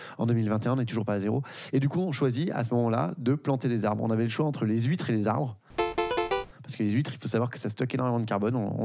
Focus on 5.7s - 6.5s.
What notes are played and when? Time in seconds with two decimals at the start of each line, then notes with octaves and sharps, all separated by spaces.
5.78 F4 A4
5.97 F4 A4
6.11 B4
6.17 F4 A4
6.31 G4 B4